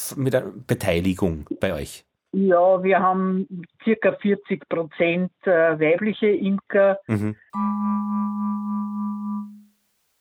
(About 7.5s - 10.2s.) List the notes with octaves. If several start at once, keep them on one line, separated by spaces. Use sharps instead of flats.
G#3 B5 D6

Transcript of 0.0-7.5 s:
mit einer Beteiligung bei euch. Ja, wir haben circa 40 Prozent äh, weibliche Imker. Mhm.